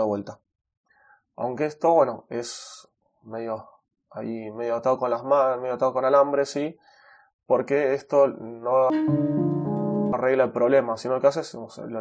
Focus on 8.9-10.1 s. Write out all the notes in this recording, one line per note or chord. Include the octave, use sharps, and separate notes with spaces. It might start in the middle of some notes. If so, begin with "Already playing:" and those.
Already playing: D#4
D3
F3
G#3
G#3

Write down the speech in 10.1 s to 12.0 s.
arregla el problema, sino que haces, lo